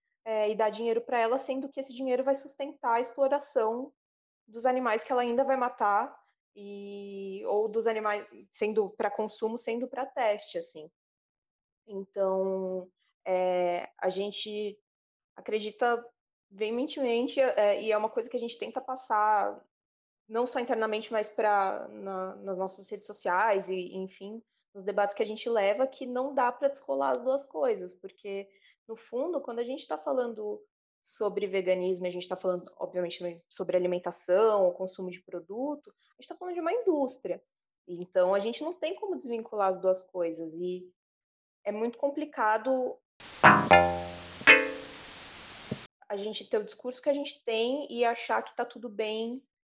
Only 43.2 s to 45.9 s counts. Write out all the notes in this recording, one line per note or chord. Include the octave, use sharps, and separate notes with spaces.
G#2 C#3 E3 G3 G#3
F2 F4
C#4 D#4 A4 B4 C5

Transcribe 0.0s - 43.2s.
é, e dar dinheiro para ela, sendo que esse dinheiro vai sustentar a exploração dos animais que ela ainda vai matar e ou dos animais sendo para consumo, sendo para teste, assim. Então, é, a gente acredita veementemente, é, e é uma coisa que a gente tenta passar, não só internamente, mas para na, nas nossas redes sociais e, enfim, nos debates que a gente leva, que não dá para descolar as duas coisas, porque, no fundo, quando a gente está falando sobre veganismo, a gente está falando, obviamente, sobre alimentação, o consumo de produto, a gente está falando de uma indústria. Então, a gente não tem como desvincular as duas coisas, e é muito complicado